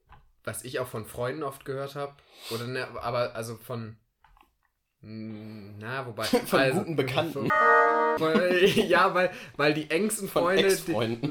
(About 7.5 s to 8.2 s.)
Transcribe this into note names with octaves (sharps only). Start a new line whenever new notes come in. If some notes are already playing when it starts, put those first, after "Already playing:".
Already playing: D4 D#5
A#3
D#4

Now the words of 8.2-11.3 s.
Von, ja, weil, weil die engsten Von Freunde. Ex-Freunden.